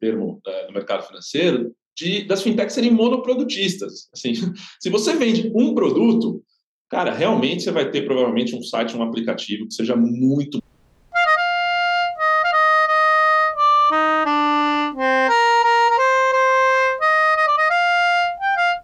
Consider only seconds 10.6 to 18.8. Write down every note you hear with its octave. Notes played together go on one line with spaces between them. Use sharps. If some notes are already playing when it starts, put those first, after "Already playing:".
F5
D#5
F5
D#5
F5
D#5
D#5
D5
D#4
D4
C4
A#4
A#4
A#4
C5
C5
D#5
D#5
D5
D#5
F5
G5
F5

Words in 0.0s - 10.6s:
termo é, no mercado financeiro, de, das fintechs serem monoprodutistas. Assim, se você vende um produto, Cara, realmente você vai ter provavelmente um site, um aplicativo que seja muito